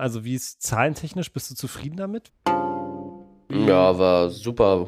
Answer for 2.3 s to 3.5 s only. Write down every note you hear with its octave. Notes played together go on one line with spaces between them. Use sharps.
G2 C#3 F3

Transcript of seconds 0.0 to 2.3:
Also wie ist zahlentechnisch? Bist du zufrieden damit?